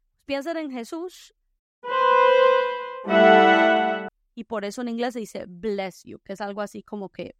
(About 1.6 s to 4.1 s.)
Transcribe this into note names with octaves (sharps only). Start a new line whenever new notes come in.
B4 C5
G3 A3 E4 A4 E5 F#5